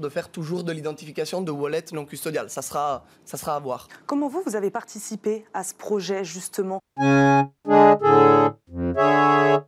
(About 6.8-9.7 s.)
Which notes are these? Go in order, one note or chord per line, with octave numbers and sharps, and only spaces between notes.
C#3 C#4 G#5
D3 G#3 D4 G#4
A2 D3 G#4 A4
F2
D3 G#4 C#5 E5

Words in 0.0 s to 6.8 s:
de faire toujours de l'identification de wallets non custodiales. Ça sera, ça sera à voir. Comment vous, vous avez participé à ce projet justement?